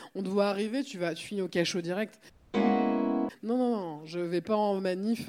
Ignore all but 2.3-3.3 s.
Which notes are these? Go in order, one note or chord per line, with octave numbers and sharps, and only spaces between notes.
G#3 A#3 B3 C#4 E4 F#4